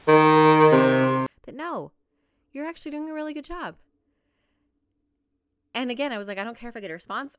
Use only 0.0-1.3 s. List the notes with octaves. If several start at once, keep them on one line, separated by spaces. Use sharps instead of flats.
D#3
C3